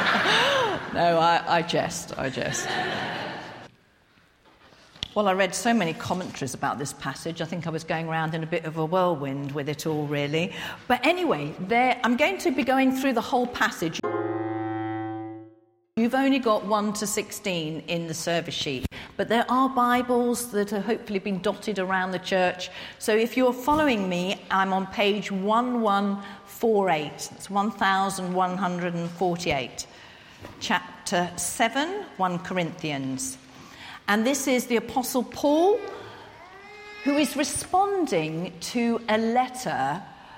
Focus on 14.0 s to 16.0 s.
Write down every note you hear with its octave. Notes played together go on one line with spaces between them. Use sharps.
A2 F4 G#4 C5